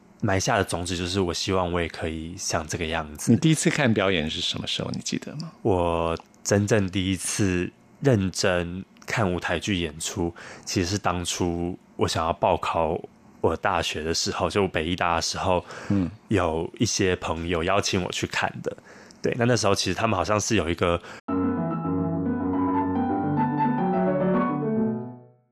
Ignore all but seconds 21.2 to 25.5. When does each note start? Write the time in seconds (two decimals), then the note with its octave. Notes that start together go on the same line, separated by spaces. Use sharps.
21.28 F#2 E6
21.43 B3
21.57 E3
21.71 E3 E6
21.84 F#2
21.98 E3
22.13 F#2
22.26 B3
22.40 F#2
22.53 F#2 B5
22.67 F#2
22.74 A5
22.81 F#2
22.95 B3 G5
23.09 G2
23.23 D3
23.37 B3 A5
23.51 D3
23.58 A5
23.65 B3
23.78 F#3 G5
23.93 F#3 E5
24.06 D3 C#5
24.20 F#3 D5
24.34 B3 C#6
24.49 D3
24.62 A3
24.76 B2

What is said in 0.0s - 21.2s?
埋下的种子就是，我希望我也可以像这个样子。你第一次看表演是什么时候？你记得吗？我真正第一次认真看舞台剧演出，其实是当初我想要报考我大学的时候，就北艺大的时候，嗯，有一些朋友邀请我去看的。对，那那时候其实他们好像是有一个